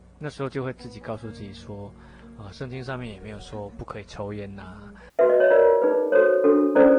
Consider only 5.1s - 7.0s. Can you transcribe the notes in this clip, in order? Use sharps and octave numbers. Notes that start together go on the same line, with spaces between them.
F#4 B4 E5
D#5
C#5
F4 A#4 C#5 D5
D#4 G#4 B4
F#4 A4 C5 C#5
D4 F#4 A4
C#4 E4 A4 C5 D5